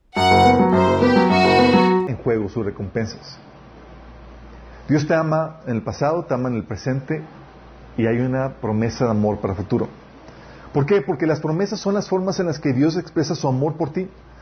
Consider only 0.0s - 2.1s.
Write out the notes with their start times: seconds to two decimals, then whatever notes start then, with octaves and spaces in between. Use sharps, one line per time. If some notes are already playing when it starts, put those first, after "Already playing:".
0.17 F#2 F#5
0.31 F#1
0.45 B3
0.59 F#3
0.73 F#2 C5
0.87 F#1
1.02 B3 G4
1.16 F#3
1.30 F#2 F#4
1.44 F#1
1.59 B3
1.73 F#3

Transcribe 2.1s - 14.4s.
en juego sus recompensas. Dios te ama en el pasado, te ama en el presente y hay una promesa de amor para el futuro. ¿Por qué? Porque las promesas son las formas en las que Dios expresa su amor por ti.